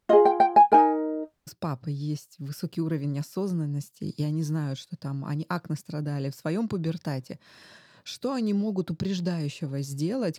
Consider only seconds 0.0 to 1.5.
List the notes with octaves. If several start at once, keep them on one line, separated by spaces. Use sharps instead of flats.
F4 G#4 D#5
G5
G5
G#5
D#4 A#4 G#5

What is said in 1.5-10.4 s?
с папой есть высокий уровень осознанности, и они знают, что там они акне страдали в своем пубертате, что они могут упреждающего сделать,